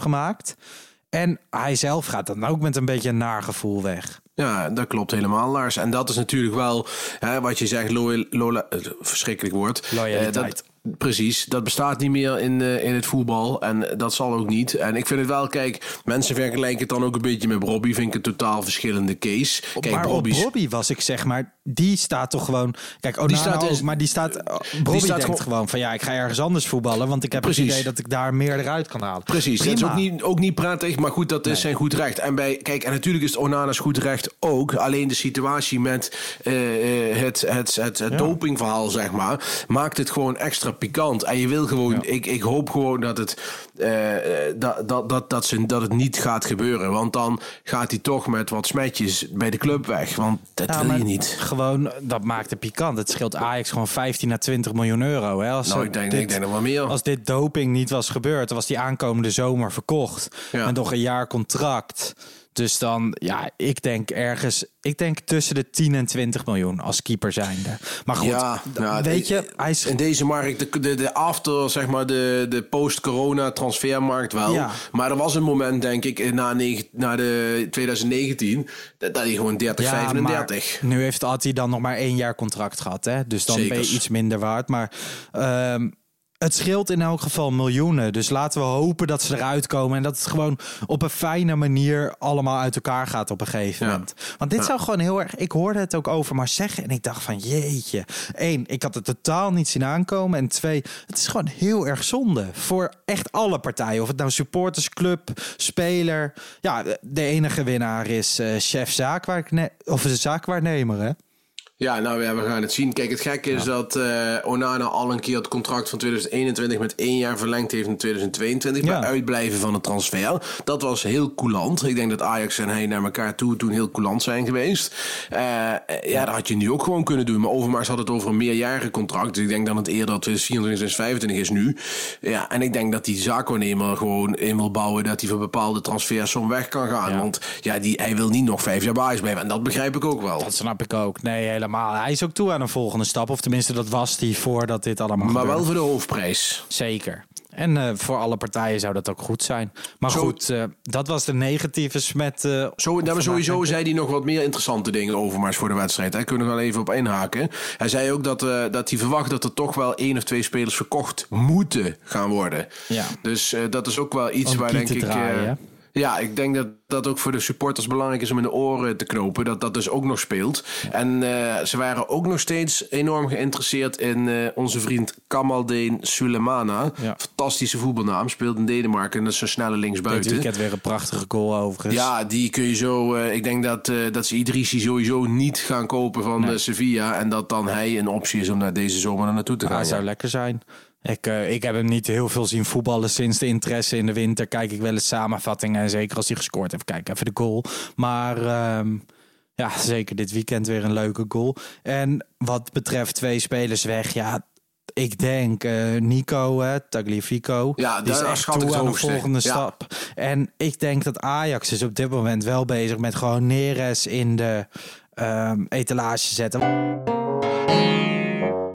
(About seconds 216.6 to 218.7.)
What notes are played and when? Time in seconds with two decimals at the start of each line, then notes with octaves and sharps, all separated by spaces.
216.61 C3 B3 D4 F#5
217.07 C3 A#3
217.27 C#3
217.42 A2 F5 G#5
217.68 D#3 F3 F#3 G#3 C#4
218.41 F#2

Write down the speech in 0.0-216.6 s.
gemaakt. En hij zelf gaat dan ook met een beetje een naargevoel weg. Ja, dat klopt helemaal, Lars. En dat is natuurlijk wel hè, wat je zegt, loyal, loyal, verschrikkelijk woord. Loyaliteit. Dat, Precies, dat bestaat niet meer in, uh, in het voetbal en dat zal ook niet. En ik vind het wel, kijk, mensen vergelijken het dan ook een beetje met Robbie. Vind ik een totaal verschillende case. Kijk, maar Robbie's... op Robbie was ik zeg maar, die staat toch gewoon... Kijk, Onana die staat ook, maar die staat... Robbie die staat denkt gewoon... van ja, ik ga ergens anders voetballen, want ik heb Precies. het idee dat ik daar meer eruit kan halen. Precies, Prima. dat is ook niet, ook niet prettig, maar goed, dat is nee. zijn goed recht. En bij, kijk, en natuurlijk is het Onana's goed recht ook. Alleen de situatie met uh, het, het, het, het ja. dopingverhaal, zeg maar, maakt het gewoon extra pikant. En je wil gewoon, ja. ik, ik hoop gewoon dat het, uh, dat, dat, dat, dat, ze, dat het niet gaat gebeuren. Want dan gaat hij toch met wat smetjes bij de club weg. Want dat ja, wil je niet. Gewoon, dat maakt het pikant. Het scheelt Ajax gewoon 15 à 20 miljoen euro. Hè? Als nou, ik denk, dit, ik denk nog wel meer. Als dit doping niet was gebeurd, dan was die aankomende zomer verkocht. Ja. En nog een jaar contract. Dus dan, ja, ik denk ergens, ik denk tussen de 10 en 20 miljoen als keeper zijnde. Maar goed, ja, ja, weet je, hij is... in deze markt, de, de, de after, zeg maar, de, de post-corona transfermarkt wel. Ja. Maar er was een moment, denk ik, na, na de 2019, dat hij gewoon 30, ja, 35. Nu heeft Atti dan nog maar één jaar contract gehad, hè? Dus dan Zekers. ben je iets minder waard. Maar um, het scheelt in elk geval miljoenen. Dus laten we hopen dat ze eruit komen. En dat het gewoon op een fijne manier allemaal uit elkaar gaat op een gegeven ja. moment. Want dit ja. zou gewoon heel erg. Ik hoorde het ook over maar zeggen. En ik dacht van jeetje. Eén, ik had het totaal niet zien aankomen. En twee, het is gewoon heel erg zonde. Voor echt alle partijen. Of het nou supportersclub, speler. Ja, de enige winnaar is uh, chef zaakwaarnemer. Of zaakwaarnemer, hè? Ja, nou ja, we gaan het zien. Kijk, het gekke is dat uh, Onana al een keer het contract van 2021 met één jaar verlengd heeft in 2022. Ja. Bij uitblijven van het transfer. Dat was heel coulant. Ik denk dat Ajax en hij naar elkaar toe toen heel coulant zijn geweest. Uh, ja, dat had je nu ook gewoon kunnen doen. Maar Overmars had het over een meerjarige contract. Dus ik denk dat het eerder 2024, 2025 is nu. Ja, en ik denk dat die zaakwaarnemer gewoon in wil bouwen dat hij voor bepaalde transfers zo weg kan gaan. Want ja, die, hij wil niet nog vijf jaar bij Ajax blijven. En dat begrijp ik ook wel. Dat snap ik ook. Nee, helemaal helemaal. Hij is ook toe aan een volgende stap. Of tenminste, dat was hij voordat dit allemaal Maar gebeurde. wel voor de hoofdprijs. Zeker. En uh, voor alle partijen zou dat ook goed zijn. Maar Zo, goed, uh, dat was de negatieve smet. Uh, Zo, nou, maar sowieso zei hij nog wat meer interessante dingen over Mars voor de wedstrijd. Daar kunnen we wel even op inhaken. Hij zei ook dat, dat hij verwacht dat er toch wel één of twee spelers verkocht moeten gaan worden. Ja. Dus dat is ook wel iets Om waar denk ik... Draaien, ja, ik denk dat dat ook voor de supporters belangrijk is om in de oren te knopen. Dat dat dus ook nog speelt. En uh, ze waren ook nog steeds enorm geïnteresseerd in uh, onze vriend Kamaldeen Sulemana. Ja. Fantastische voetbalnaam. Speelt in Denemarken en dat is een snelle linksbuiten. Dit weekend weer een prachtige goal overigens. Ja, die kun je zo... Uh, ik denk dat, dat ze Idrissi sowieso niet gaan kopen van nee. Sevilla. En dat dan hij een optie is om naar deze zomer naar naartoe te gaan. Hij zou lekker zijn. Ik, uh, ik heb hem niet heel veel zien voetballen sinds de interesse in de winter. Kijk ik wel eens samenvattingen. En zeker als hij gescoord heeft, kijk even de goal. Maar uh, ja, zeker dit weekend weer een leuke goal. En wat betreft twee spelers weg, ja, ik denk uh, Nico, hè, Tagliafico, ja, die is echt toe aan de volgende ja. stap. En ik denk dat Ajax is op dit moment wel bezig met gewoon Neres in de um, etalage zetten.